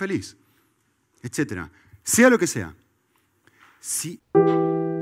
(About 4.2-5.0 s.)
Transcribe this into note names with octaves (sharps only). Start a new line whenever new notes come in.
E3 G4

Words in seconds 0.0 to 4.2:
feliz. Etcétera. Sea lo que sea. Si,